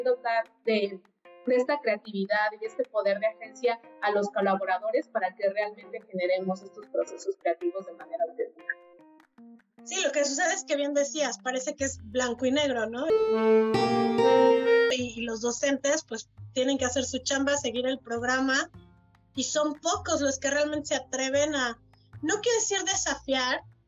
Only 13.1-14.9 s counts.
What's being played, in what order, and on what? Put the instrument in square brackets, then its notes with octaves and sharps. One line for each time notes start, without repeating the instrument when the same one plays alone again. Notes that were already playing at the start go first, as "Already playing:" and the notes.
Already playing: [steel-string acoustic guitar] A4
[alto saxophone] A3
[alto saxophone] A#3 [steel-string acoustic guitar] G4
[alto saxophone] C4 [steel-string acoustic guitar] A#4
[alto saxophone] A#4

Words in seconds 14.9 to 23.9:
Y, los docentes pues tienen que hacer su chamba, seguir el programa y son pocos los que realmente se atreven a, no quiero decir desafiar,